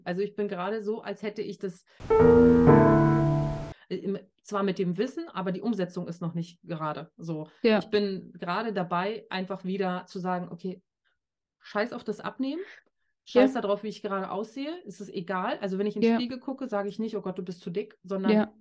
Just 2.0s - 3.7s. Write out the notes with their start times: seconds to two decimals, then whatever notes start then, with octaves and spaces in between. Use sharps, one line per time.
2.10 A4
2.19 E2 A#4
2.67 D3 A3 E4